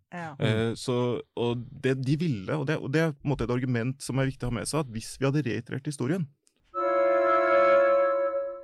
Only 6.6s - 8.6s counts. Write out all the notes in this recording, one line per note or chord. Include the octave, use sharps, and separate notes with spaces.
E4 F4 C#5 E6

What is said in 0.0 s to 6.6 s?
Ja. Eh, så, og det de ville, og det, og det er på en måte et argument som er viktig å ha med seg, at hvis vi hadde reiterert historien,